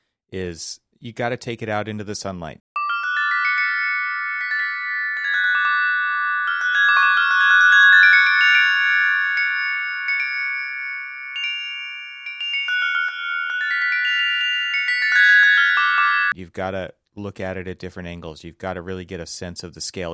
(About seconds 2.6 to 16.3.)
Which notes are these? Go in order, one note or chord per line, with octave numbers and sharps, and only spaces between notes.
D6
F6
F#6
A6
B6
C#7
C#7
B6
A6
B6
A6
G#6
F#6
F#6
D6
D6
F6
F#6
G#6
D6
C#6
D6
F6
F#6
G#6
F#6
F#6
G#6
G#6
A6
D7
C#7
D7
F7
D7
C#7
C#7
D7
F7
D7
D7
F7
C#7
F#6
F6
F6
F#6
F#6
A6
B6
B6
D7
F7
F7
F7
C#7
B6
A6
F#6
G#6
G#6
F#6
F6
D6
D6